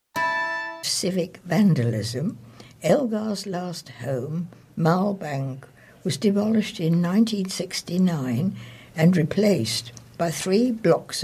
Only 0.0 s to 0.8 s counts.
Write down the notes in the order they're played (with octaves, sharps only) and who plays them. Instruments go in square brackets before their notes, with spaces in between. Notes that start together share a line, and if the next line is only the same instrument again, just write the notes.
[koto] E4 [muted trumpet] A5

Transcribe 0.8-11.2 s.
civic vandalism, Elgar's last home, Marlbank, was demolished in 1969 and replaced by three blocks